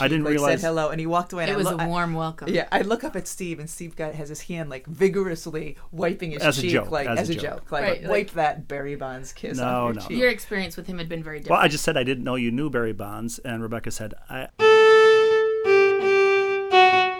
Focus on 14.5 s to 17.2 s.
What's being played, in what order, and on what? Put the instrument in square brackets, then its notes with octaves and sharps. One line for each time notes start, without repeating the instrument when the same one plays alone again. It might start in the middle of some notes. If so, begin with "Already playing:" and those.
[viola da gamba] A4
G4
G4
F#4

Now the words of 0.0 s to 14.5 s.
I didn't like, realize- said hello, and he walked away. And It I was look- a I- warm welcome. Yeah, I look up at Steve, and Steve got has his hand like vigorously wiping his As a cheek, joke, like as as, a a joke. joke, like Right, wipe like- that Barry Bonds kiss No, off your no. cheek. Your experience with him had been very different. Well, I just said I didn't know you knew Barry Bonds, and Rebecca said, I,